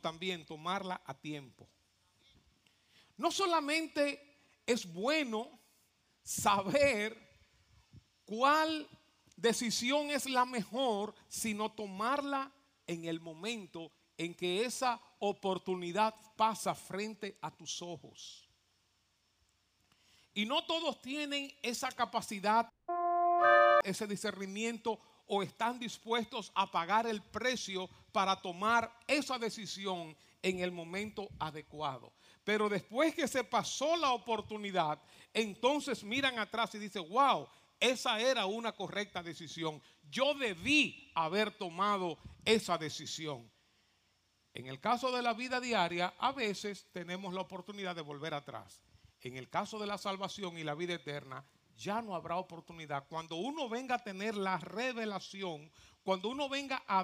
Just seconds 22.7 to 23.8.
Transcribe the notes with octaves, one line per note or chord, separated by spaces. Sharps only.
F4
D5 D#6 G6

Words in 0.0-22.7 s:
también tomarla a tiempo. No solamente es bueno saber cuál decisión es la mejor, sino tomarla en el momento en que esa oportunidad pasa frente a tus ojos. Y no todos tienen esa capacidad,